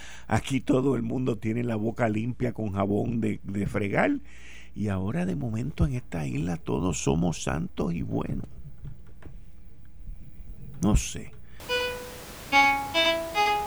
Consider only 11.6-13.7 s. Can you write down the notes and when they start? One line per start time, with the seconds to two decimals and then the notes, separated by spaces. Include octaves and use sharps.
11.69 B4
12.52 C#4
12.94 E4
13.35 G#4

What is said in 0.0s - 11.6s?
aquí todo el mundo tiene la boca limpia con jabón de, de fregar y ahora de momento en esta isla todos somos santos y buenos. No sé.